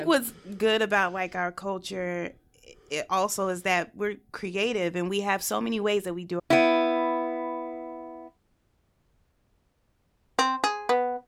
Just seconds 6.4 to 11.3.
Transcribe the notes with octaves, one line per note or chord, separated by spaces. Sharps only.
B3 E4
C4
G#4
B3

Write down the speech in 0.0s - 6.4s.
what's good about like our culture it also is that we're creative and we have so many ways that we do